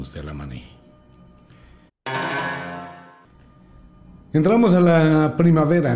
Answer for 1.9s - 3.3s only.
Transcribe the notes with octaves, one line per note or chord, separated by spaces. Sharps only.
C3
F2
A2
C#3
F2